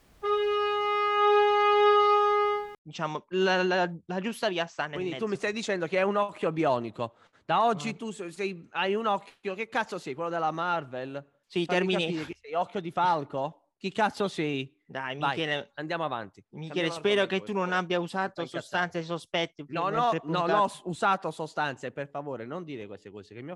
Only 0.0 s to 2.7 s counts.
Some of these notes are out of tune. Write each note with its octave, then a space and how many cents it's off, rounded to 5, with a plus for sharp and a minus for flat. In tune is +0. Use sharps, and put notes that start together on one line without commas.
G#4 -5